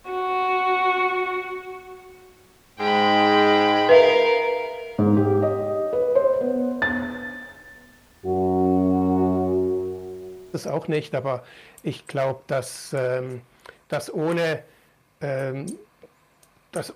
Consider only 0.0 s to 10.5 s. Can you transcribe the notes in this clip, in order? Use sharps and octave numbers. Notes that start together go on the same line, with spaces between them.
F#4
G#2 G#3 G5 B5
A#4 B4 E5 F5
G#2
G4
D#5
B4
C5
B3
A6
F#2 F#4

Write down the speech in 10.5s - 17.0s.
es auch nicht, aber ich glaube, dass ähm, dass ohne, ähm, dass